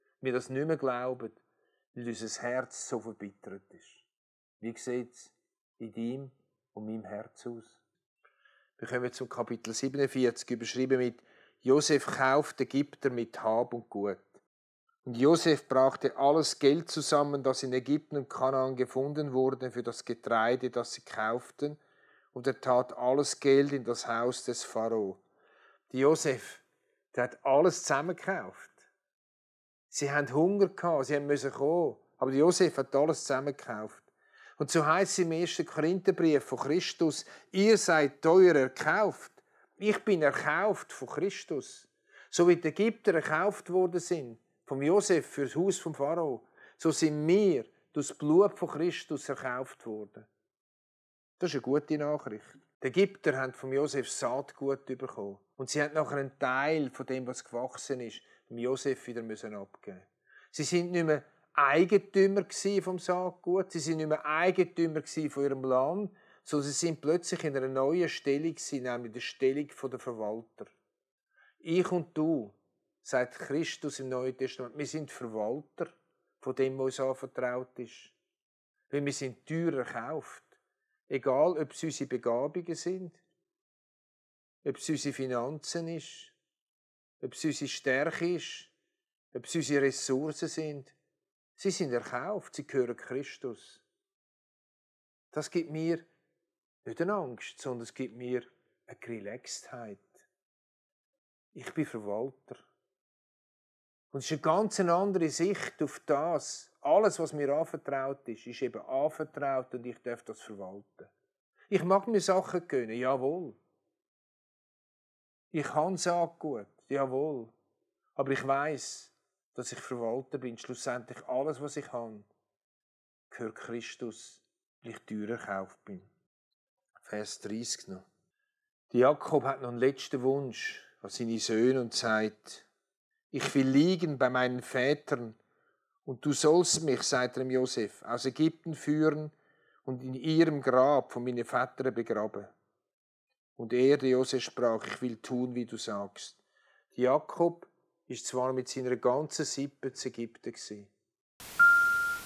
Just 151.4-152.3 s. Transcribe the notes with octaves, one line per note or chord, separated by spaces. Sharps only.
F6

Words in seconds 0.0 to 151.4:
wir das nicht mehr glauben, weil unser Herz so verbittert ist. Wie sieht es in deinem und meinem Herz aus? Wir kommen zum Kapitel 47, überschrieben mit Josef kauft Ägypter mit Hab und Gut. Und Josef brachte alles Geld zusammen, das in Ägypten und Kanaan gefunden wurde, für das Getreide, das sie kauften, und er tat alles Geld in das Haus des Pharao. Die Josef, der hat alles zusammengekauft. Sie haben Hunger gehabt, sie müssen kommen. Aber Josef hat alles zusammengekauft. Und so heißt es im ersten Korintherbrief von Christus, ihr seid teuer erkauft. Ich bin erkauft von Christus. So wie die Ägypter erkauft worden sind vom Josef das Haus vom Pharao, so sind wir durch das Blut von Christus erkauft worden. Das ist eine gute Nachricht. Die Ägypter haben vom Josef Saatgut bekommen. Und sie haben nachher einen Teil von dem, was gewachsen ist, dem Josef wieder müssen abgeben. Sie sind nicht mehr Eigentümer vom Saatgut, sie sind nicht mehr Eigentümer von ihrem Land, sondern sie sind plötzlich in einer neuen Stellung nämlich der Stellung der Verwalter. Ich und du, sagt Christus im Neuen Testament, wir sind Verwalter von dem, was uns anvertraut ist. Weil wir sind teuer erkauft. Egal, ob es unsere Begabungen sind, ob es unsere Finanzen ist, ob es unsere Stärke ist, ob es unsere Ressourcen sind. Sie sind erkauft, sie gehören Christus. Das gibt mir nicht eine Angst, sondern es gibt mir eine Relaxedheit. Ich bin Verwalter. Und es ist eine ganz andere Sicht auf das. Alles, was mir anvertraut ist, ist eben anvertraut und ich darf das verwalten. Ich mag mir Sachen gönnen, jawohl. Ich kann sagen gut, jawohl. Aber ich weiß, dass ich Verwalter bin. Schlussendlich alles, was ich habe, gehört Christus, weil ich teurer gekauft bin. Vers 30 noch. Die Jakob hat noch einen letzten Wunsch an seine Söhne und sagt, ich will liegen bei meinen Vätern und du sollst mich, sagt er Josef, aus Ägypten führen und in ihrem Grab von meinen Vätern begraben. Und er, der Josef, sprach, ich will tun, wie du sagst. Jakob ist zwar mit seiner ganzen Sippe zu Ägypten gewesen.